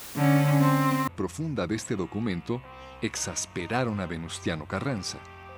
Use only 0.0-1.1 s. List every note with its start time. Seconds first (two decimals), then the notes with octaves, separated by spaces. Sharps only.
0.15 D3 C#4
0.60 C4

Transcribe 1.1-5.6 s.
profunda de este documento exasperaron a Venustiano Carranza,